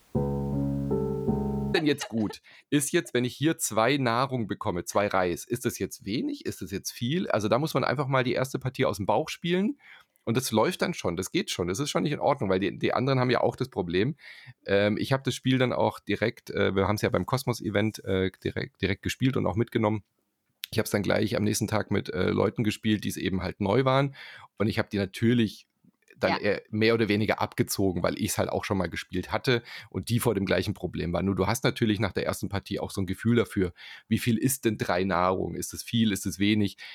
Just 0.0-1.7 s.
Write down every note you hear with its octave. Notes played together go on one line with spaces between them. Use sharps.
C#2 B4
C#3
G3 A4
C#2